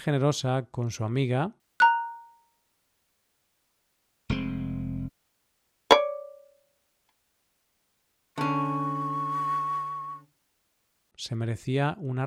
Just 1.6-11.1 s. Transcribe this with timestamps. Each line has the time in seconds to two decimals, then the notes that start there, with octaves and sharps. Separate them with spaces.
1.80 A#5 F#6
4.30 F1 G#3 C4
5.91 C#5 D5
8.38 D3 C#4 C#6